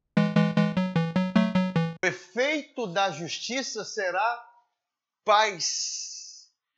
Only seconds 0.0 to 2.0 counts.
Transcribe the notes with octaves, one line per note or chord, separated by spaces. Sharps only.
E3 G#3
E3 G#3
E3 G#3
F#3
E3
F#3
F#3 A3
F#3
E3